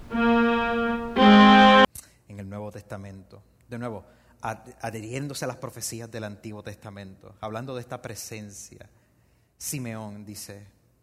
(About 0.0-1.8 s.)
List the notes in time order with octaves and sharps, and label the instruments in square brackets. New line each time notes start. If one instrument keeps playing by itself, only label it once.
[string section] A#3
G#3 C4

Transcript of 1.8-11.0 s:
en el Nuevo Testamento. De nuevo, adheriéndose a las profecías del Antiguo Testamento, hablando de esta presencia. Simeón dice,